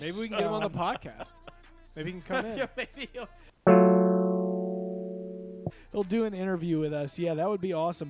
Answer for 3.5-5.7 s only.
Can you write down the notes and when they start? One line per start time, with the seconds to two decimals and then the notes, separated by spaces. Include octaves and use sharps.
3.67 F#3 A3 F4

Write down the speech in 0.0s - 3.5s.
Maybe we can get him on the podcast. Maybe he can come in. yeah, maybe he'll,